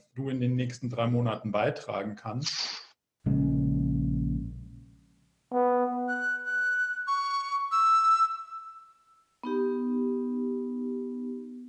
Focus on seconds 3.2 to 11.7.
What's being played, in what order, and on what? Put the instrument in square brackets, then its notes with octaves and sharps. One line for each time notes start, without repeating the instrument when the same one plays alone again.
[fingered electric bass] A#1 C#3 G#3
[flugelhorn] B3
[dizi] F#6
F#6
C#6
E6
[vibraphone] B3 D#4 G4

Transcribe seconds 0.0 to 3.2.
du in den nächsten drei Monaten beitragen kannst.